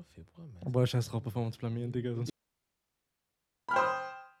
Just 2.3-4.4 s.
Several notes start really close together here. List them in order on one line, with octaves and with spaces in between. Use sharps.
B5 F6 G5 C5 D#6